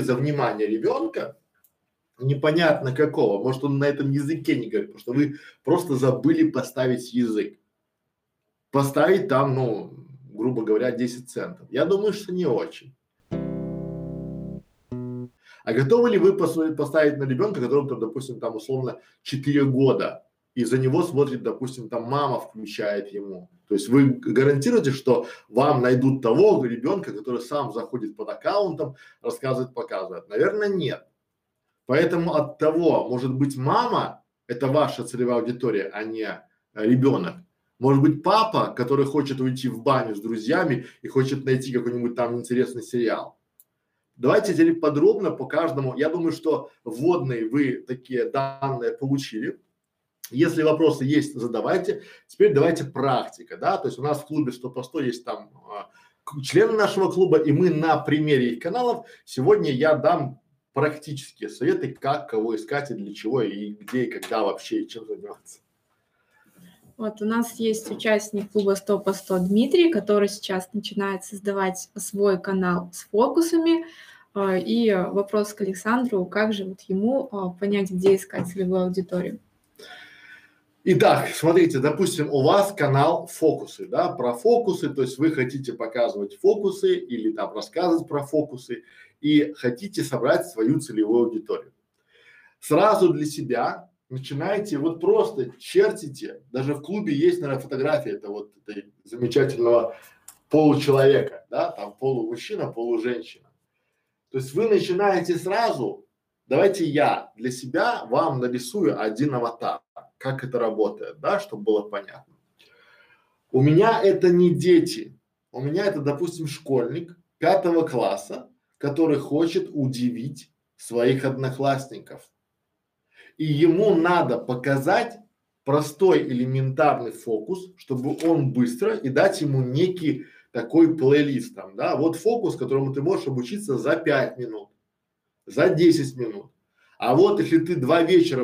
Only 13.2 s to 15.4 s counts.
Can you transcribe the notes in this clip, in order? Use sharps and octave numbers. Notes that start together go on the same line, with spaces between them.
C2 E3 G3 C4
B2